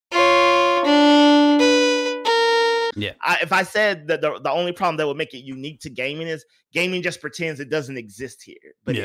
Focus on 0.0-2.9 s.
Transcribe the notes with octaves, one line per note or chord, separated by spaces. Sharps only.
F4 C#5
D4
B4
A#4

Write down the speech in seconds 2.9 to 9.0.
Yeah. I, if I said that the, the only problem that would make it unique to gaming is gaming just pretends it doesn't exist here, but yeah.